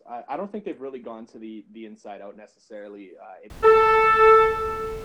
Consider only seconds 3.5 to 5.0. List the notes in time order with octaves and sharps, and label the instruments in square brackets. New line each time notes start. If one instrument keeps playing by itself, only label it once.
[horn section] A4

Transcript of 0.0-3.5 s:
I, I don't think they've really gone to the the inside out necessarily uh, in